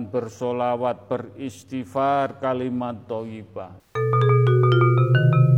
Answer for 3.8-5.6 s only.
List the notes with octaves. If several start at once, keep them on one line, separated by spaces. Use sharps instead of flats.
B2 A4
B2
G#4
B2
B2 F#4
B2
F4
B2
C3
D#3
C3